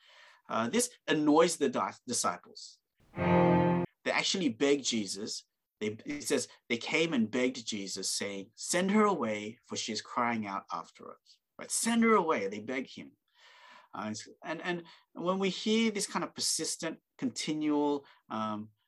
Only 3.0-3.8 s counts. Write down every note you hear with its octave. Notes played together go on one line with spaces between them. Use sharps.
F2 C3 D#3 F3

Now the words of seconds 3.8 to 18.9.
They actually beg Jesus. They, it says they came and begged Jesus, saying, "Send her away, for she is crying out after us." Right? Send her away. They beg him. Uh, and and when we hear this kind of persistent, continual um,